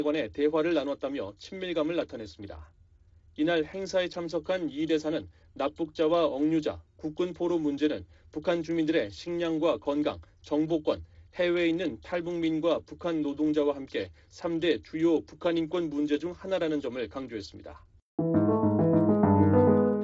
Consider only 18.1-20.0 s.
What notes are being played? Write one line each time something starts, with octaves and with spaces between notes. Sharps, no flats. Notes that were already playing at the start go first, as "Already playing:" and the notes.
E3
G#2
A3
G#2
E3
G#2
G#3
G2
D#3
B3
G#3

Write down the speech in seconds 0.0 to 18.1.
관해 대화를 나눴다며 친밀감을 나타냈습니다. 이날 행사에 참석한 이 대사는 납북자와 억류자, 국군 포로 문제는 북한 주민들의 식량과 건강, 정보권, 해외에 있는 탈북민과 북한 노동자와 함께 3대 주요 북한 인권 문제 중 하나라는 점을 강조했습니다.